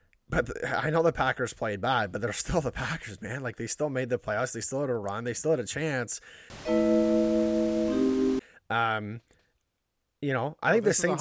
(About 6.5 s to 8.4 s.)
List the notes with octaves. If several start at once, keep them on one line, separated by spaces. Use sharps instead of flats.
A3 E4 B4 D#5
C4 D#4 G4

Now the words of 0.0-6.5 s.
but the, I know the Packers played bad, but they're still the Packers, man. Like they still made the playoffs, they still had a run, they still had a chance.